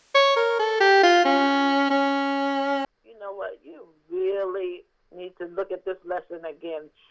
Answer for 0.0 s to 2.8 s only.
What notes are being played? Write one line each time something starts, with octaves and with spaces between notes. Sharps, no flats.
C#5
A#4
A4
G4
F4
C#4
C#4